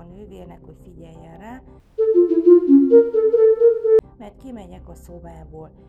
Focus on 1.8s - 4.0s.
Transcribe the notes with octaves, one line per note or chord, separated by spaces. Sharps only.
A4
F4
E4
F4
C#4
A#4
A4
A#4
A4
A#4
A4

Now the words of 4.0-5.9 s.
mert kimegyek a szobából.